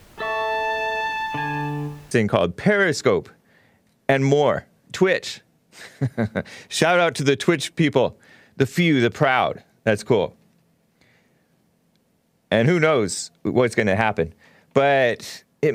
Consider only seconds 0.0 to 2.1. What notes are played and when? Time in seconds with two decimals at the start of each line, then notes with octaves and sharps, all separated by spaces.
0.20 A4 E5 A5 C#6
1.34 D3 G#5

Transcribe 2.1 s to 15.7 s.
thing called? Periscope, and more. Twitch. Shout out to the Twitch people, the few, the proud. That's cool. And who knows what's going to happen. But it